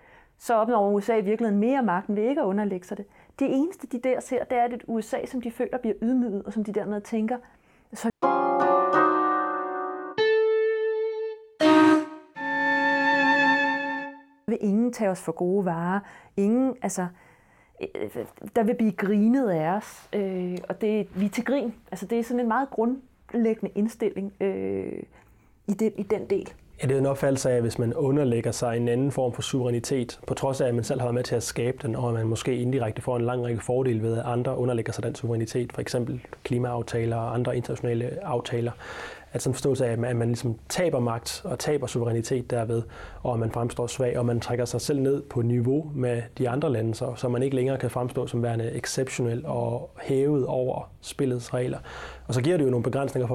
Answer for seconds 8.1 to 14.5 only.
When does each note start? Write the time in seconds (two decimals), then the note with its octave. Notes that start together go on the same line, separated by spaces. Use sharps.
8.22 F3 G3 C#4 C6
8.60 F#3 D4
8.93 D4 D#4 F#4 C5
10.18 A4
11.61 D4 D#4 F#4 D#5
12.40 C#4 A5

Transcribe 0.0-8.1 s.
så opnår USA i virkeligheden mere magten ved ikke at underlægge sig det. Det eneste, de der ser, det er et USA, som de føler bliver ydmyget, og som de dermed tænker, så